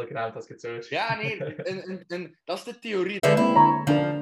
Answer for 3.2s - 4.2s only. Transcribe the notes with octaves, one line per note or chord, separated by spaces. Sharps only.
D3 F3 G#3 E4 G#4 B4
A#3 C4 E4
D3 C#5 A#5
D3 F3 D4 A#4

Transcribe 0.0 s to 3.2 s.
elke avond, als ik het zo. Ja, nee, en, en, en, dat is de theorie.